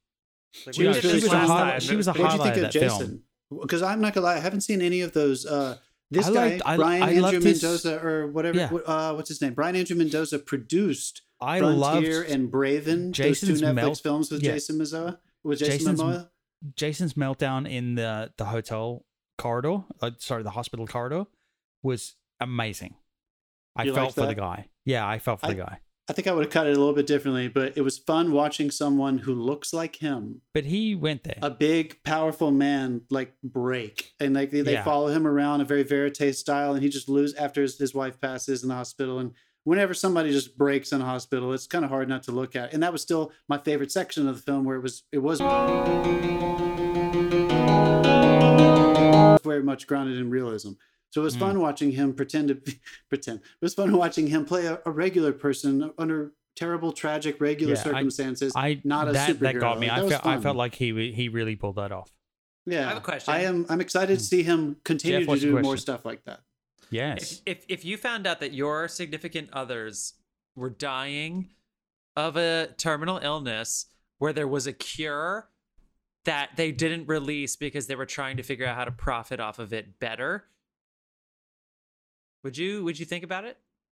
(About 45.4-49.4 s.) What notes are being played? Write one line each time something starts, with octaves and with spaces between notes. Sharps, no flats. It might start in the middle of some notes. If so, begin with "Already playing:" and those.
Already playing: F3 C#4
B3
F3
F3
F3
F3
F3
F3
F3
F3
F3
F3
D#3 B3
G#3
G#3
B3 C#4
D#3
B3
D#3 D#4
D#3
D#3
G#3